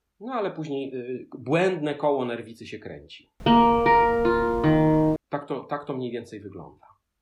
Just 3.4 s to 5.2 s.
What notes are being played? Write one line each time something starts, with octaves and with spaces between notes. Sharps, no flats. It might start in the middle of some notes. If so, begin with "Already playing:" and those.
A#3
A#4
F4
D#3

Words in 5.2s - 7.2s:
Tak to, tak to mniej więcej wygląda.